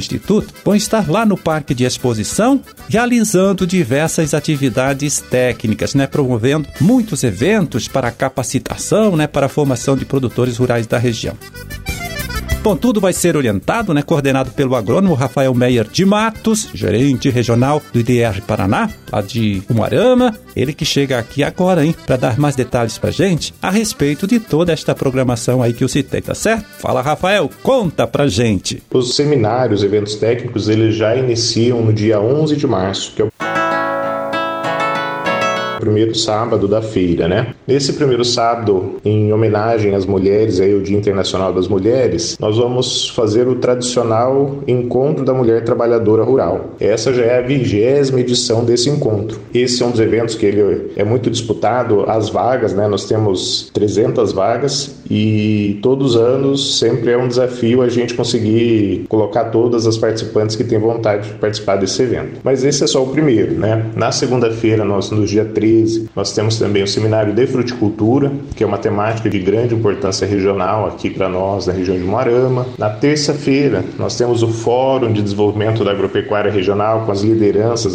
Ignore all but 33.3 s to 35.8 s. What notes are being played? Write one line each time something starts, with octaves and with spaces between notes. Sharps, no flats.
A2 E3 A3 F#4
E4
C#4
C#3 A3
E4
C#3 E3 A3 F#4
A4
B4
B2 F#3 A3 C#5
E5
F#5